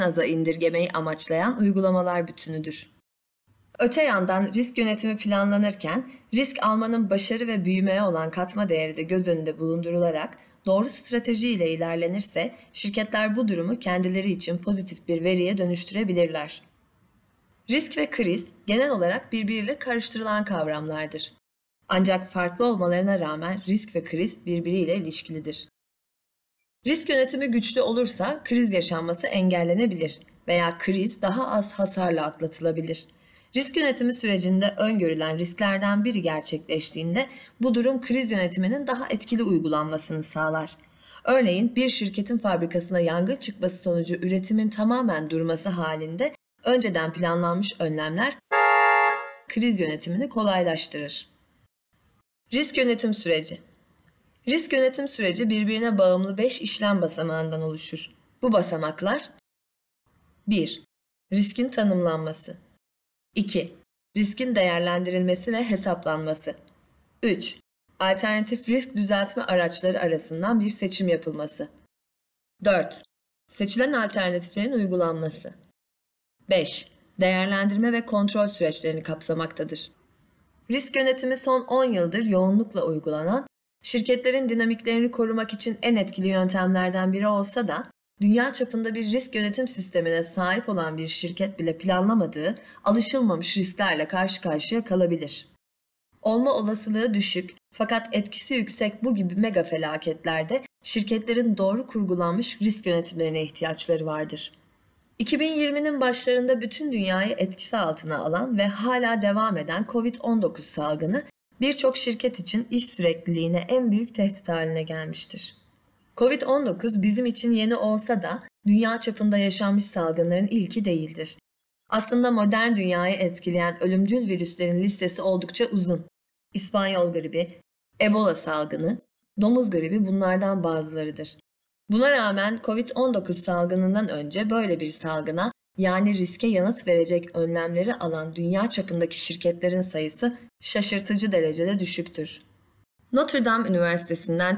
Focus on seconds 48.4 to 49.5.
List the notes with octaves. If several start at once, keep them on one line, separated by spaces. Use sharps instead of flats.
G#4 A#4 C#5 F5 A5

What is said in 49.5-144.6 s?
kriz yönetimini kolaylaştırır. Risk yönetim süreci Risk yönetim süreci birbirine bağımlı 5 işlem basamağından oluşur. Bu basamaklar 1. Riskin tanımlanması 2. Riskin değerlendirilmesi ve hesaplanması 3. Alternatif risk düzeltme araçları arasından bir seçim yapılması 4. Seçilen alternatiflerin uygulanması 5. Değerlendirme ve kontrol süreçlerini kapsamaktadır. Risk yönetimi son 10 yıldır yoğunlukla uygulanan, şirketlerin dinamiklerini korumak için en etkili yöntemlerden biri olsa da, dünya çapında bir risk yönetim sistemine sahip olan bir şirket bile planlamadığı, alışılmamış risklerle karşı karşıya kalabilir. Olma olasılığı düşük fakat etkisi yüksek bu gibi mega felaketlerde şirketlerin doğru kurgulanmış risk yönetimlerine ihtiyaçları vardır. 2020'nin başlarında bütün dünyayı etkisi altına alan ve hala devam eden COVID-19 salgını birçok şirket için iş sürekliliğine en büyük tehdit haline gelmiştir. Covid-19 bizim için yeni olsa da dünya çapında yaşanmış salgınların ilki değildir. Aslında modern dünyayı etkileyen ölümcül virüslerin listesi oldukça uzun. İspanyol gribi, Ebola salgını, domuz gribi bunlardan bazılarıdır. Buna rağmen Covid-19 salgınından önce böyle bir salgına yani riske yanıt verecek önlemleri alan dünya çapındaki şirketlerin sayısı şaşırtıcı derecede düşüktür. Notre Dame Üniversitesi'nden